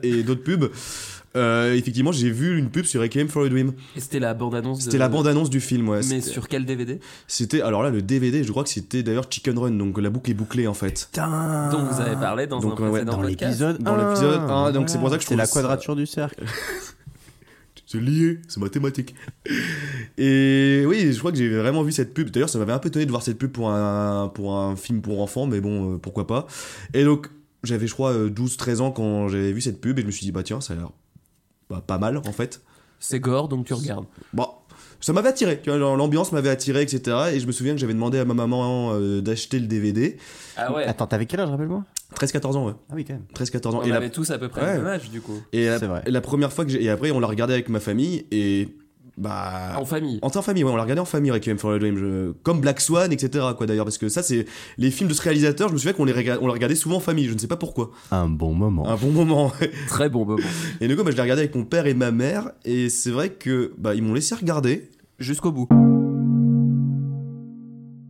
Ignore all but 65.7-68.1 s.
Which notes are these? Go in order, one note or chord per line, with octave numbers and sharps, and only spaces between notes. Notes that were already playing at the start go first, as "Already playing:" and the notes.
C#3 A#3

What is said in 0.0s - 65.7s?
et d'autres pubs, euh, effectivement, j'ai vu une pub sur Requiem for a Dream. Et c'était la bande-annonce. de- C'était la bande-annonce du film, ouais. Mais sur quel DVD C'était, alors là, le DVD, je crois que c'était d'ailleurs Chicken Run, donc la boucle est bouclée en fait. dont vous avez parlé dans Donc, un ouais, précédent Dans l'épisode Dans l'épisode un, donc c'est pour ça que je C'est la ça- quadrature du cercle. C'est lié, c'est mathématique. Et oui, je crois que j'ai vraiment vu cette pub. D'ailleurs, ça m'avait un peu étonné de voir cette pub pour un, pour un film pour enfants, mais bon, euh, pourquoi pas. Et donc, j'avais, je crois, 12-13 ans quand j'avais vu cette pub et je me suis dit, bah tiens, ça a l'air bah, pas mal en fait. C'est gore, donc tu regardes. Bon, ça m'avait attiré, tu vois, l'ambiance m'avait attiré, etc. Et je me souviens que j'avais demandé à ma maman euh, d'acheter le DVD. Ah ouais. Attends, t'avais quel âge, rappelle-moi? 13-14 ans, ouais. Ah oui, quand même. 13-14 ans. On et la, avait tous à peu près Ouais. le même âge du coup. et la, C'est vrai. et la première fois que j'ai. Et après, on l'a regardé avec ma famille et. Bah. En famille. En en famille, ouais, on l'a regardé en famille, Requiem for a Dream, je- comme Black Swan, etc. Quoi d'ailleurs, parce que ça, c'est les films de ce réalisateur. Je me souviens qu'on les rega- on les regardait souvent en famille. Je ne sais pas pourquoi. Un bon moment. Un bon moment. Très bon moment. et du coup, bah, je l'ai regardé avec mon père et ma mère, et c'est vrai que bah ils m'ont laissé regarder Jusqu'au bout.